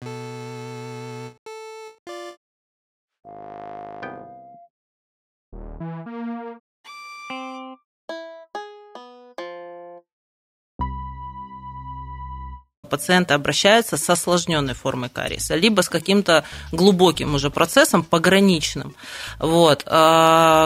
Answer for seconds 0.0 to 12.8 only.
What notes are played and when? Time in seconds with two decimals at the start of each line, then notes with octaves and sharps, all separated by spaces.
0.02 B2 A4
1.46 A4
2.07 F4 D5
3.25 G#1 F5
4.03 C2 B3 G5
5.53 D#1
5.80 E3
6.06 A#3
6.84 D6
7.30 C4
8.09 E4
8.55 G#4
8.95 B3
9.38 F3
10.79 C2 B5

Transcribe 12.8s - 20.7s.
пациенты обращаются с осложненной формой кариеса, либо с каким-то глубоким уже процессом, пограничным. Вот.